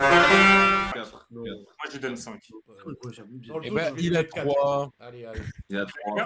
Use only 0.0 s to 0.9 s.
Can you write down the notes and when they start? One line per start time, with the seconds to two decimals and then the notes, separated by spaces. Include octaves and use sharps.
0.01 C#3
0.10 F3
0.20 D4
0.30 G3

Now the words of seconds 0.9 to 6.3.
4. Non. Moi, je lui donne 5. Ouais, j'avoue bien. Dans le Eh ben, il a mettre quatre. 3. Allez, allez, Il a 3.